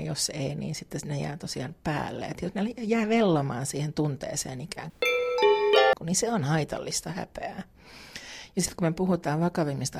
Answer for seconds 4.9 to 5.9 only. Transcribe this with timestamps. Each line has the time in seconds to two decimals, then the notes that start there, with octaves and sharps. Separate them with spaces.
5.02 B4 D7
5.38 G#4 A5
5.73 A4 C5 E5 G5